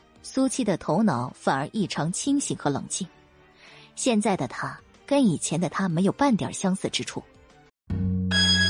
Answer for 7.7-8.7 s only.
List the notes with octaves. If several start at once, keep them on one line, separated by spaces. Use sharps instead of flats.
F#2
G#6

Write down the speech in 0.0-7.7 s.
苏七的头脑反而异常清醒和冷静。现在的他跟以前的他没有半点相似之处。